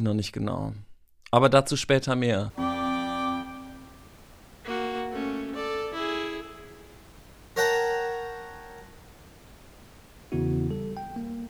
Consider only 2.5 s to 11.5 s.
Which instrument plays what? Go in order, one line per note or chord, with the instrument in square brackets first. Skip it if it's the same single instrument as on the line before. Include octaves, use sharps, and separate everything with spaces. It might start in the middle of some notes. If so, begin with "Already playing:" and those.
[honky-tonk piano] F2 [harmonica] D5 G5 D6
[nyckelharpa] A#3 F#4
A3 C#4
A4 D5
E4 G#4
[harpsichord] A#4 C#5 F#5 G5 A5 A#5
[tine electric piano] E2 C#3 E3 B3 E4 F#4
G3 A4
G5
A#3